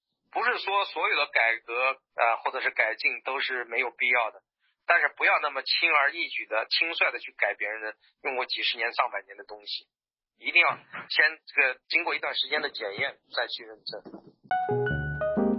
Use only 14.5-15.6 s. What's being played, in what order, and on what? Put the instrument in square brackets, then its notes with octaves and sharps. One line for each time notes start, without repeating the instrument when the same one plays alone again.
[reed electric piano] F#5
B2 G#4
D2 F#6
D#5
G#3 A#3 C4 G4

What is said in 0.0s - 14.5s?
不是说所有的改革啊或者是改进都是没有必要的，但是不要那么轻而易举的、轻率的去改别人的用过几十年、上百年的东西，一定要先这个经过一段时间的检验再去认证，